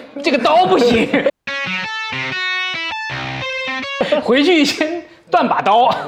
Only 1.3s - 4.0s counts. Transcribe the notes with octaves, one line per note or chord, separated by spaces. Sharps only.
C#4
F#3
A4
C3
F#4
E4
A5
C2
C5
C4
C#5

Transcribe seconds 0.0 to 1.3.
这个刀不行，